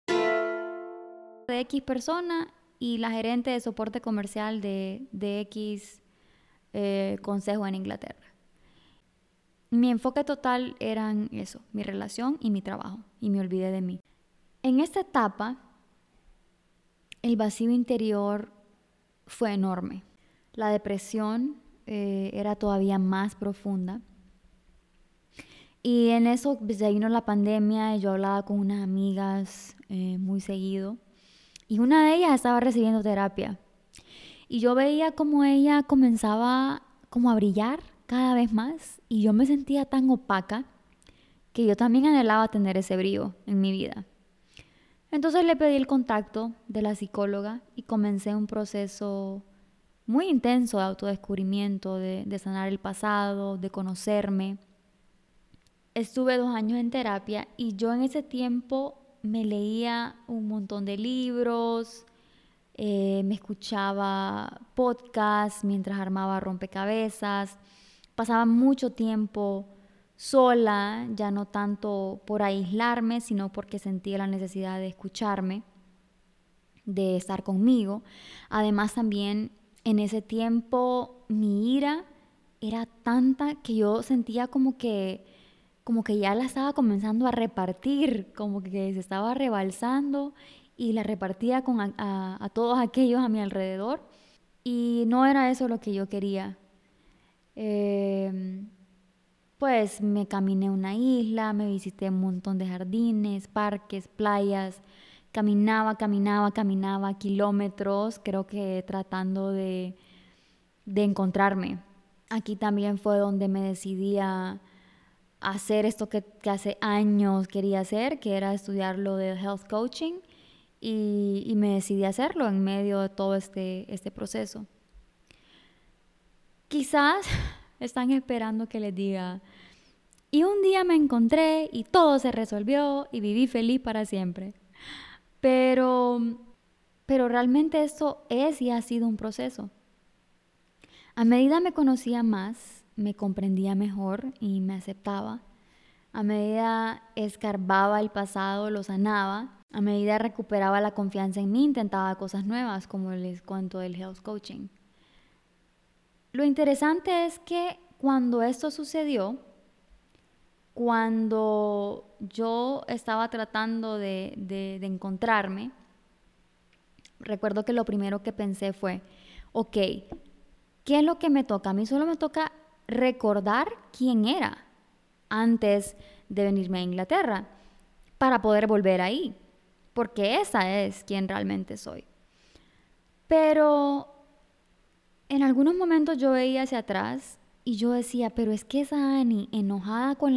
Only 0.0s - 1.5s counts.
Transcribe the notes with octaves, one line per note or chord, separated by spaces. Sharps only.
A3 F4 B4